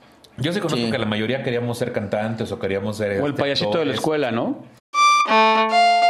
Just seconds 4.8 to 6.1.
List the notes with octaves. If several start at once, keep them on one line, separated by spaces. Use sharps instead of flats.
D6
A3
F5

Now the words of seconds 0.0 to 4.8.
Yo sí conozco Sí. que la mayoría queríamos ser cantantes o queríamos ser... O el este, payasito de la escuela, ¿no?